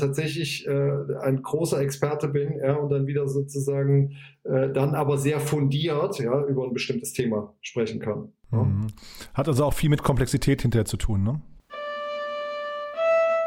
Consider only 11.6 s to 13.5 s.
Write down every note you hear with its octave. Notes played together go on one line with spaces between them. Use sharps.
D5
E5